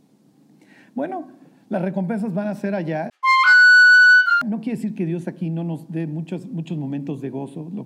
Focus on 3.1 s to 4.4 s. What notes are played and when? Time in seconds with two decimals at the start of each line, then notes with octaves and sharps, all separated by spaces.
3.23 C6
3.44 F#6
4.26 F6